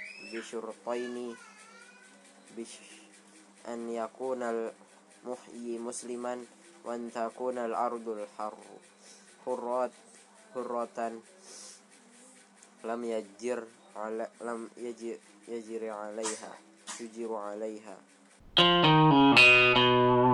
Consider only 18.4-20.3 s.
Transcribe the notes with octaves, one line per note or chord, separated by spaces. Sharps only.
F3
D#3
C#3
A#2
B2
B2